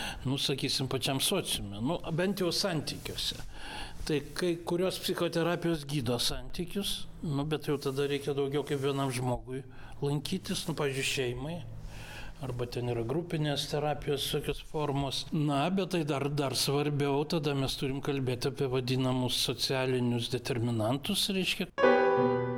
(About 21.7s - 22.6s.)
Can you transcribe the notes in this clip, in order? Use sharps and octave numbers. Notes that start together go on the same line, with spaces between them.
C#5
E2 G4 B4
B2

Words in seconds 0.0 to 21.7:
nu, sakysim, pačiam sociume, nu, bent jau santykiuose. Tai kai kurios psichoterapijos gydo santykius, nu, bet jau tada reikia daugiau kaip vienam žmogui lankytis, nu, pažiūrėjau, šeimai arba ten yra grupinės terapijos tokios formos. Na, bet tai dar, dar svarbiau, tada mes turim kalbėti apie vadinamus socialinius determinantus, reiškia,